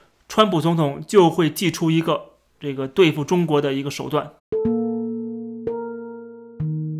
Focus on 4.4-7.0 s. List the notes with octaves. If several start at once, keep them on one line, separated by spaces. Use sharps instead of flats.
A4
A#3
A#4
D#3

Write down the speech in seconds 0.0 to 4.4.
川普总统就会祭出一个这个对付中国的一个手段。